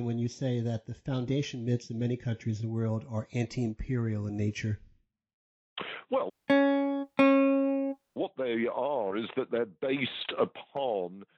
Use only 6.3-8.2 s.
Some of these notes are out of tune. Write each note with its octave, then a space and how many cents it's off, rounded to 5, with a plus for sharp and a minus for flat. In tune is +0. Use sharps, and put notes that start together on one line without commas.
C#4 +10
C#4 -25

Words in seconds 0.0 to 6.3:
when you say that the foundation myths in many countries in the world are anti imperial in nature? Well,